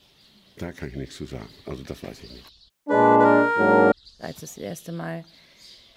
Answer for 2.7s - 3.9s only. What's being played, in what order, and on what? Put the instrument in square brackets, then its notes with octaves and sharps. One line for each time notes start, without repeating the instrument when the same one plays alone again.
[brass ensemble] A#2 G#3 D4 [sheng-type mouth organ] B4
[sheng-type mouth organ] B4
A#4
[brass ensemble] G#2 F#3 A#3 D4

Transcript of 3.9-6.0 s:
Als das erste Mal